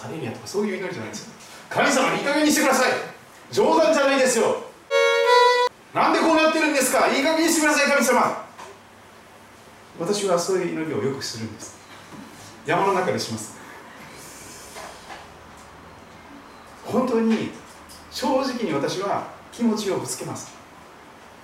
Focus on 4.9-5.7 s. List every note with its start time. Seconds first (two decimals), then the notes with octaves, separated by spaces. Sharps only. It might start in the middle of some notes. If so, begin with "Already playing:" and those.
Already playing: A#4 C#5
5.27 B4